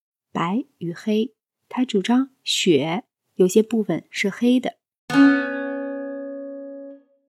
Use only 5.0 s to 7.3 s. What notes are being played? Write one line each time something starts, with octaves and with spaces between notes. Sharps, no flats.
B3 C#4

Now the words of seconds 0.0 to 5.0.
白与黑。他主张雪有些部分是黑的。